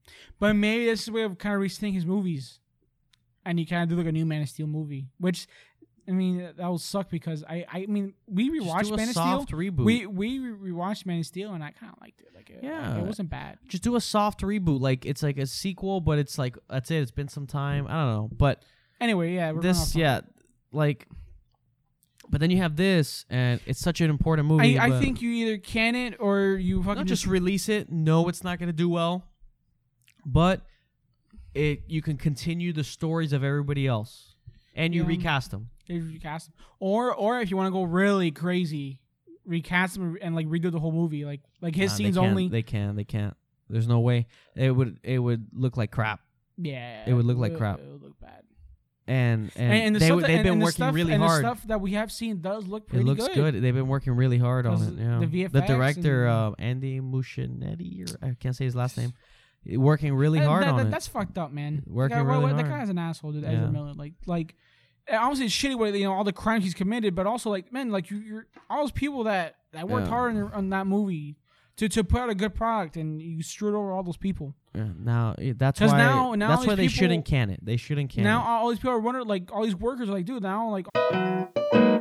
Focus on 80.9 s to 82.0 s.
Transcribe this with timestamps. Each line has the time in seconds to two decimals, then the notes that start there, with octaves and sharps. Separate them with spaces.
80.95 B4 D#5 E5
81.10 E3 F#3
81.56 D5
81.72 F#3 G#3 A#3 D#4 B4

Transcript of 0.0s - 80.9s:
But maybe this is a way of kind of rethinking his movies, and you kind of do like a new Man of Steel movie, which. I mean that will suck because I I mean we rewatched Man of soft Steel. reboot. We we rewatched Man of Steel and I kind of liked it. Like it, Yeah. it wasn't bad. just do a soft reboot. Like it's like a sequel, but it's like that's it. It's been some time. I don't know, but Anyway, yeah, we're this, yeah, like. But then you have this, and it's such an important movie. I, I think you either can it or you fucking not just release it. No, it's not going to do well, but it you can continue the stories of everybody else, and you Yeah. recast them. They recast him. Or or if you want to go really crazy, recast him and like redo the whole movie. Like like his Nah, they scenes can't- only. They can. They can't. There's no way. It would. It would look like crap. yeah, it would look like crap. It would look bad. And and, And, and the they, stuff that- they've and- been and the working stuff, really and hard. The stuff that we have seen does look pretty It looks good. They've been working really hard on it. Yeah. the VFX director, and- uh, Andy Muschinetti, or I can't say his last name, working really That- hard that- on that- it. That's fucked up, man. Working that guy, really That hard. guy's an asshole, dude. Yeah. Ezra Miller, like like. Obviously, it's shitty what you know all the crimes he's committed, but also like man, like you, you're all those people that that worked Yeah. hard on, on that movie to to put out a good product, and you screwed over all those people. Yeah, now it- that's why. now- now that's why they people- shouldn't can it. They shouldn't can now it. Now all these people are wondering, like all these workers are like, dude, now like